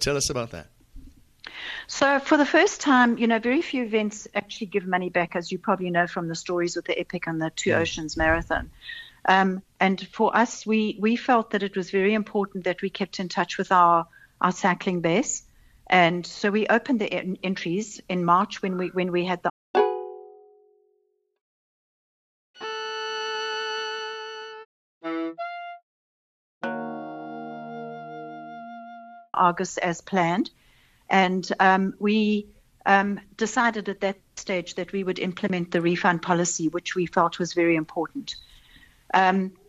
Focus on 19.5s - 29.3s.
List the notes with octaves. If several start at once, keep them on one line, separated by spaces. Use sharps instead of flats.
F#4 G#4 B4
A4 F#6
E3
F5
D#3 F#3 A#3 F5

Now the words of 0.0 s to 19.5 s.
Tell us about that. So, for the first time, you know, very few events actually give money back, as you probably know from the stories with the Epic and the Two Oceans Marathon. Um, and for us, we, we felt that it was very important that we kept in touch with our, our cycling base. And so we opened the en- entries in March when we when we had the